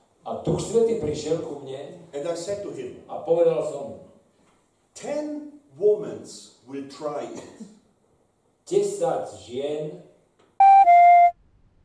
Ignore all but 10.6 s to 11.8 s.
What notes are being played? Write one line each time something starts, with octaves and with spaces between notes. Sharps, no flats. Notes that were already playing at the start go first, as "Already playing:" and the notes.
Already playing: G5
F5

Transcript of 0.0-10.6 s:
A Duch Svetý prišiel ku mne and I said to him, a povedal som mu, Ten women will try it. 10 žien